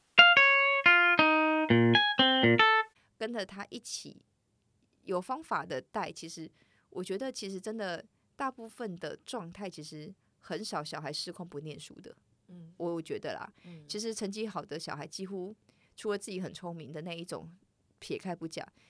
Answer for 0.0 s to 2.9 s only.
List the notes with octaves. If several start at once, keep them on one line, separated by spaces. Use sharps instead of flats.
F5
C#5
F4
D#4
A#2
G#5
C4
A#2
A4